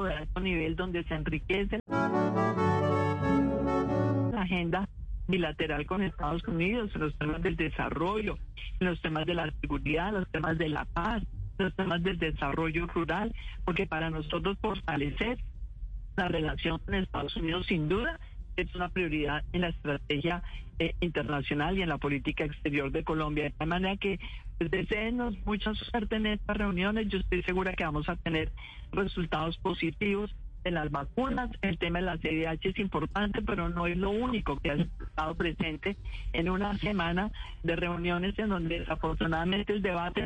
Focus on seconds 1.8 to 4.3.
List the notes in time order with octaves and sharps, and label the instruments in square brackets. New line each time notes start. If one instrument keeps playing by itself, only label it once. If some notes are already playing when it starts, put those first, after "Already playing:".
[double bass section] A2 F#3 A3 [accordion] C#4 E4
[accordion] D4 F#4
E4 G4
[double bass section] G2 D3 F#3 [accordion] F#4 A4
[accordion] D5
A4 C#5
[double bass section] C#2 C#3 F#3 A3 C#4 [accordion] A4 C#5
[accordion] F#4 A4
[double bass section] A2 F#3 C#4 [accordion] D4 F#4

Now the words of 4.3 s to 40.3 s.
la agenda bilateral con Estados Unidos en los temas del desarrollo, en los temas de la seguridad, los temas de la paz, los temas del desarrollo rural, porque para nosotros fortalecer la relación con Estados Unidos sin duda es una prioridad en la estrategia eh, internacional y en la política exterior de Colombia. De tal manera que pues, deseenos mucha suerte en estas reuniones. Yo estoy segura que vamos a tener resultados positivos en las vacunas. El tema de la CDH es importante, pero no es lo único que ha estado presente en una semana de reuniones en donde desafortunadamente el debate